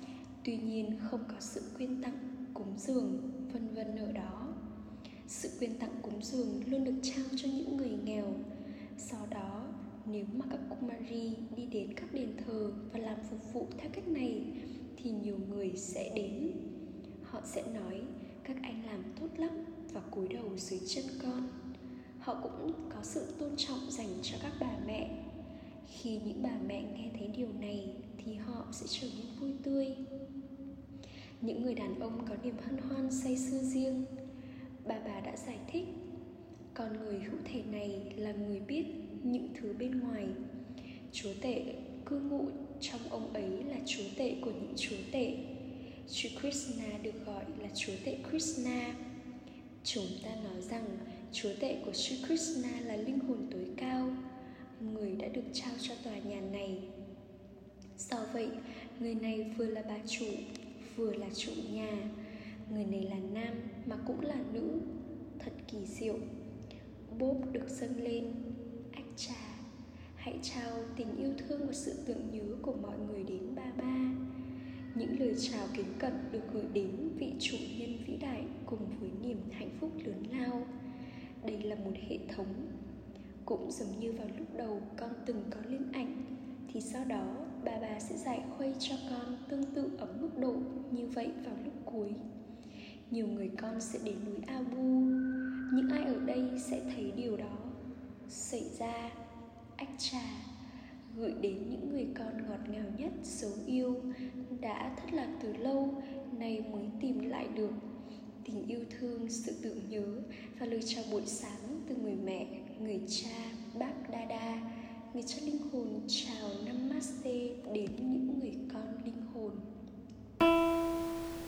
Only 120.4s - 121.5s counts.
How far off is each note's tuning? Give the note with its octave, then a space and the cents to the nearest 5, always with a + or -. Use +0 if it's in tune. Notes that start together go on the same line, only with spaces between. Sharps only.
E4 +20